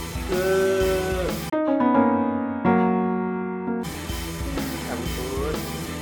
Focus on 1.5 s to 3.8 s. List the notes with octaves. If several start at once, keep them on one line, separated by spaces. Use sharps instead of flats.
D#4
C#4
B3
A#3 C#4
F#3 A#3
A#3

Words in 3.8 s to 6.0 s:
ampun